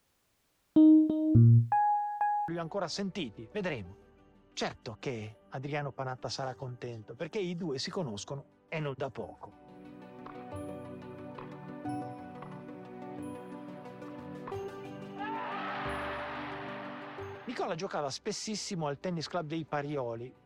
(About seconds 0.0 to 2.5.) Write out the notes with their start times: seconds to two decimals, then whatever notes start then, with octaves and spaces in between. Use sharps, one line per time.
0.76 D#4
1.10 D#4
1.35 A#2
1.72 G#5
2.21 G#5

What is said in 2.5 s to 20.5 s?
li ho ancora sentiti, vedremo. Certo che Adriano Panatta sarà contento, perché i due si conoscono e non da poco. Nicola giocava spessissimo al tennis club dei Parioli,